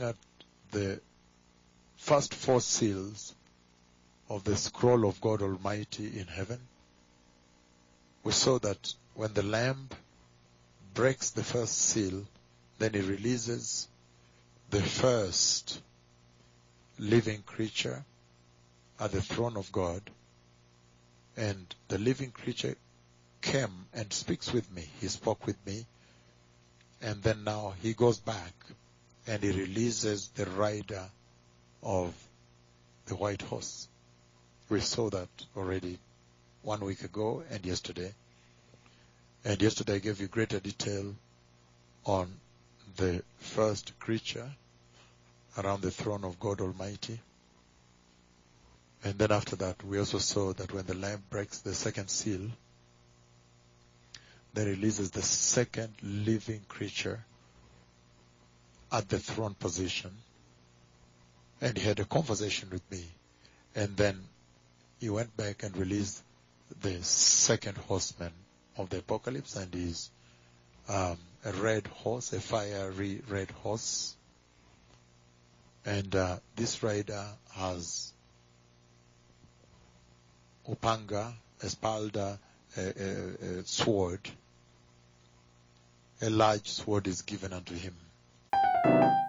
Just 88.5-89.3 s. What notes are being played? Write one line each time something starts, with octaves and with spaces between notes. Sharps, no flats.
G5
F#5
F5
C3 D#3 F#3 B3 D4 E5
G5